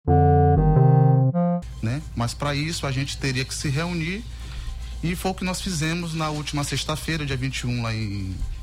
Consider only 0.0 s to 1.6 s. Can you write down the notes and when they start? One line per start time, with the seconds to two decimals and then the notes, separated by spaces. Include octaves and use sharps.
0.08 F2 D3
0.57 G1 D#3
0.76 C3
1.33 F3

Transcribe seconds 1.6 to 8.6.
né? Mas para isso a gente teria que se reunir e foi o que nós fizemos na última sexta-feira, dia 21, lá em,